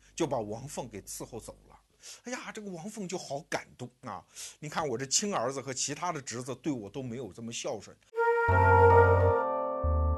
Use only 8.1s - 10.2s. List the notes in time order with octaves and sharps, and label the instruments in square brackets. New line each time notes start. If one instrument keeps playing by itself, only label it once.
[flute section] A#4
[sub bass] F#2 [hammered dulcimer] C3 A3
[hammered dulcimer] D5 D#5 F#5
D5
[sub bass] D#2